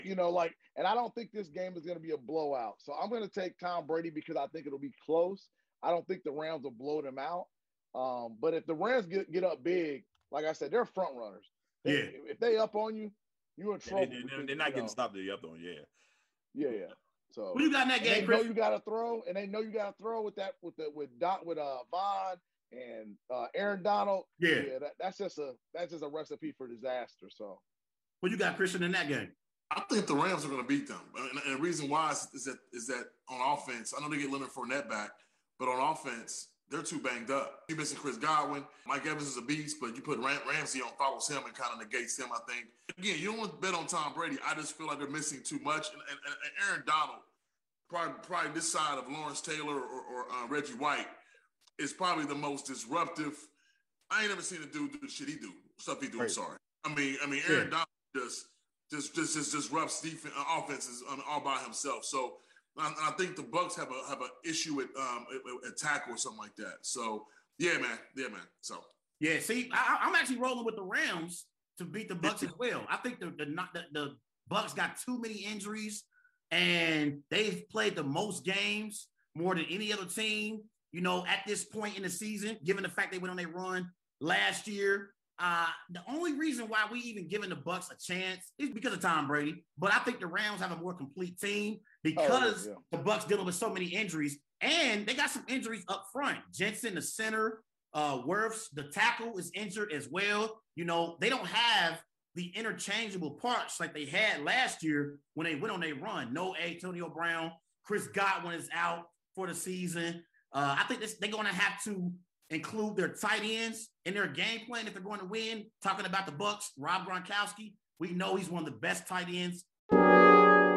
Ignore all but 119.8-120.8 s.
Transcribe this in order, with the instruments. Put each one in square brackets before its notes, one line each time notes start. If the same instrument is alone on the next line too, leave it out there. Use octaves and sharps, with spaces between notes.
[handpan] F#3 B3 D4 G4 A#4 [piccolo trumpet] G#4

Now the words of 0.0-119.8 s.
you know, like, and I don't think this game is going to be a blowout. So I'm going to take Tom Brady because I think it'll be close. I don't think the Rams will blow them out. Um, but if the Rams get, get up big, like I said, they're front runners. They- Yeah. If they up on you, you're in they, trouble. they, because, are not getting know, stopped there up on. Yeah, Yeah, yeah. So Who you got in that and they game, know Chris? you got to throw, and they know you got to throw with that with the with Dot with uh Von and uh Aaron Donald. Yeah. that, that's just a that's just a recipe for disaster. So Who you got, Christian, in that game? I think the Rams are going to beat them, and, and the reason why is, is that is that on offense, I know they get Leonard Fournette back, but on offense, they're too banged up. You're missing Chris Godwin, Mike Evans is a beast, but you put Ram- Ramsey on, follows him, and kind of negates him. I think again, you don't want to bet on Tom Brady. I just feel like they're missing too much, and, and, and Aaron Donald, probably probably this side of Lawrence Taylor or, or uh, Reggie White, is probably the most disruptive. I ain't never seen a dude do the shit he do, stuff he do. I'm sorry. I mean, I mean, Aaron Donald just just just just disrupts defense offenses on, all by himself. So And I, think the Bucs have a have an issue with um a, a tackle or something like that. So yeah, man, yeah, man. So yeah, see, I, am actually rolling with the Rams to beat the Bucs as well. I think the the, the the Bucs got too many injuries, and they've played the most games more than any other team. You know, at this point in the season, given the fact they went on a run last year, uh, the only reason why we even giving the Bucs a chance is because of Tom Brady. But I think the Rams have a more complete team because oh, yeah. the Bucs dealing with so many injuries, and they got some injuries up front. Jensen, the center, uh, Wirfs, the tackle, is injured as well. You know, they don't have the interchangeable parts like they had last year when they went on a run. No Antonio Brown, Chris Godwin is out for the season. Uh, I think this, they're going to have to include their tight ends in their game plan if they're going to win. Talking about the Bucs, Rob Gronkowski, we know he's one of the best tight ends